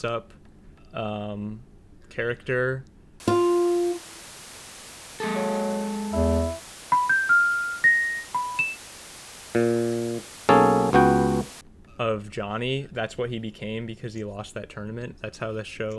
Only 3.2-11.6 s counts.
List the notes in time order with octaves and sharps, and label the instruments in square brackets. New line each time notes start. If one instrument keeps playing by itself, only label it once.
[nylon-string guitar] F4
[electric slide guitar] G#3 G#4 A4
[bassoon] F#3
[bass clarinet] E2 [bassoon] E4
[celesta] B5
G6
F6
A#6
B5
E7
[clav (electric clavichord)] A#2
B1 A#3 C#4 G#4 A4
C#2 B3 F#4 G5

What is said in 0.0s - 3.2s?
up um, character